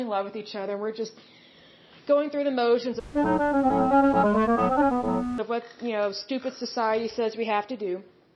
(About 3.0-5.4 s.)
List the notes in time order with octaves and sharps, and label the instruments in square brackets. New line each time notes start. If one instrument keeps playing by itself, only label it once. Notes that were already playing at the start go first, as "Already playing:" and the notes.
[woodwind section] D4
A2 F#3 D#4
D4
C#4
C4
A2 F#3 C#4
C4
C#4
C#4
A2 F#3 C#4
G#3
A3
A#3
A2 F#3 B3
C4
D4
C#4
B3
A2 F#3 B3